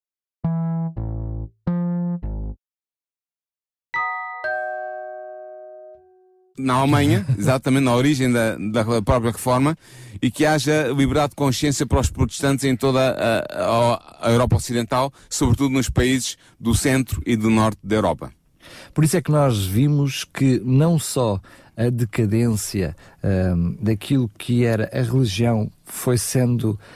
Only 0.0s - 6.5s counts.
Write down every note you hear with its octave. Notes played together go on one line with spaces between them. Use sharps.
E3
A1
F3
G#1
B3 A#5 D#6 B6
F#4 D#5 G6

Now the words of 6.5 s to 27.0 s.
Na Alemanha, exatamente, na origem da, da própria reforma, e que haja liberdade de consciência para os protestantes em toda a, a, a Europa Ocidental, sobretudo nos países do centro e do norte da Europa. Por isso é que nós vimos que não só a decadência um, daquilo que era a religião foi sendo